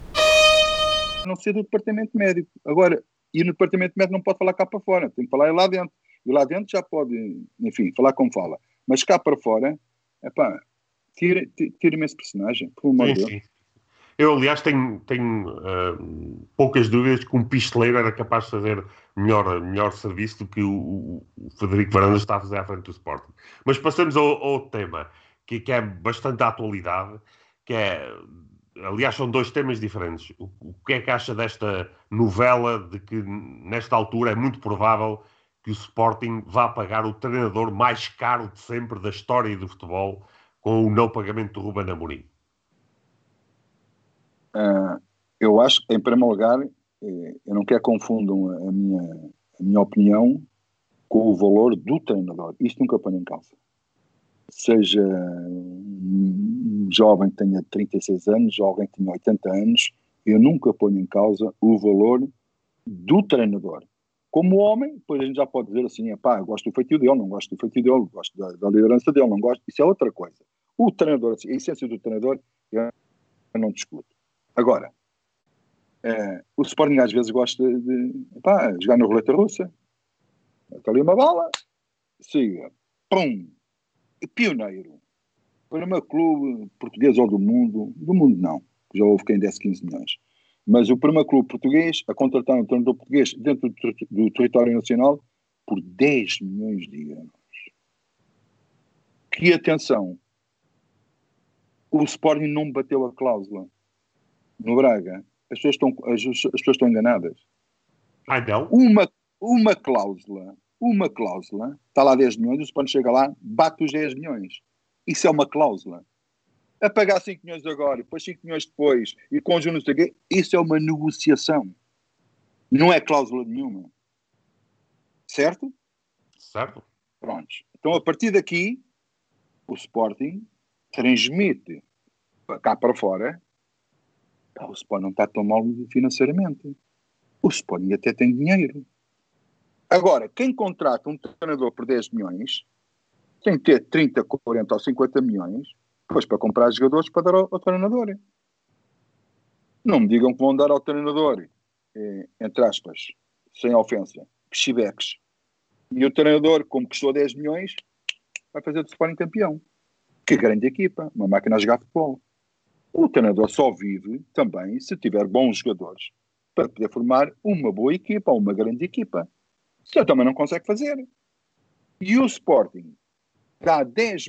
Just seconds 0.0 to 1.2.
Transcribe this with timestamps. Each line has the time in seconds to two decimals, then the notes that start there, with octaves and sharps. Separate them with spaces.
0.15 D#5
0.75 D#5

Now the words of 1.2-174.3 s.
não ser do departamento médico. Agora, e no departamento médico não pode falar cá para fora, tem que falar lá dentro. E lá dentro já pode, enfim, falar como fala. Mas cá para fora, epá, tira-me esse personagem, por amor de Deus. Eu, aliás, tenho, tenho uh, poucas dúvidas que um pisteleiro era capaz de fazer melhor, melhor serviço do que o, o Federico Varandas está a fazer à frente do Sporting. Mas passamos ao, ao tema, que, que, é bastante da atualidade, que é, aliás, são dois temas diferentes. O, o que é que acha desta novela de que, nesta altura, é muito provável que o Sporting vá pagar o treinador mais caro de sempre da história do futebol com o não pagamento do Ruben Amorim? Uh, eu acho em primeiro lugar, eh, eu não quero confundam a minha, a minha opinião com o valor do treinador. Isto nunca põe em causa. Seja um jovem que tenha 36 anos, alguém que tenha 80 anos, eu nunca ponho em causa o valor do treinador. Como homem, depois a gente já pode dizer assim, pá, gosto do feitio dele, não gosto do feitio dele, gosto da, da liderança dele, não gosto, isso é outra coisa. O treinador, a essência do treinador, eu não discuto. Agora, é, o Sporting às vezes gosta de pá, jogar na roleta russa. Está ali uma bala, siga, pum, pioneiro. Para meu clube português ou do mundo, do mundo não, já houve quem desse 15 milhões. Mas o primeiro clube português a contratar um treinador português dentro do, ter do território nacional por 10 milhões de euros. Que atenção, o Sporting não bateu a cláusula no Braga. As pessoas estão, as, as pessoas estão enganadas. Ah, não? Uma, uma cláusula, uma cláusula, está lá 10 milhões, o Sporting chega lá, bate os 10 milhões. Isso é uma cláusula. A pagar 5 milhões agora, depois 5 milhões depois, e com juros aqui, isso é uma negociação. Não é cláusula nenhuma. Certo? Certo. Prontos. Então, a partir daqui, o Sporting transmite cá para fora, o Sporting não está tão mal financeiramente. O Sporting até tem dinheiro. Agora, quem contrata um treinador por 10 milhões tem que ter 30, 40 ou 50 milhões depois para comprar jogadores para dar ao, ao treinador. Não me digam que vão dar ao treinador, eh, entre aspas, sem ofensa, chiveques. E o treinador, como custou 10 milhões, vai fazer do Sporting campeão. Que grande equipa, uma máquina a jogar futebol. O treinador só vive também se tiver bons jogadores para poder formar uma boa equipa, uma grande equipa. Isso também não consegue fazer. E o Sporting dá 10